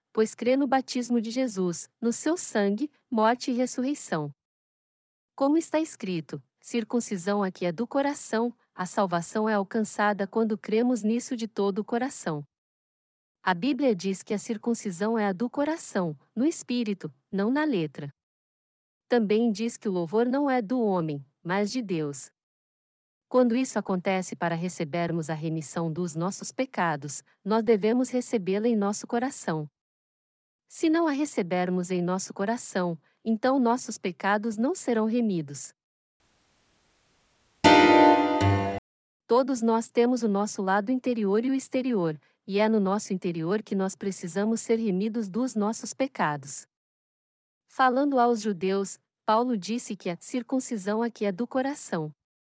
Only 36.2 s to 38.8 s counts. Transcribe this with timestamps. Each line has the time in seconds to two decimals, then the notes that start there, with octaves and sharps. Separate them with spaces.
37.64 D4 D#4 F4 G4 A#4 B4
38.41 G2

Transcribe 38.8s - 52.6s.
Todos nós temos o nosso lado interior e o exterior, e é no nosso interior que nós precisamos ser remidos dos nossos pecados. Falando aos judeus, Paulo disse que a circuncisão aqui é do coração.